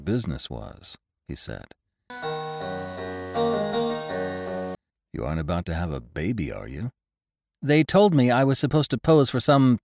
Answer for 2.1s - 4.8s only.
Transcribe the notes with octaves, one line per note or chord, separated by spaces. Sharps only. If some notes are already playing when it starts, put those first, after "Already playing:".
Already playing: B3
D#3
F#2
F#2
D#3 A#3
G#3
D#3 A#3
D#4
F#2
F#2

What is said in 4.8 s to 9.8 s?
You aren't about to have a baby, are you? They told me I was supposed to pose for some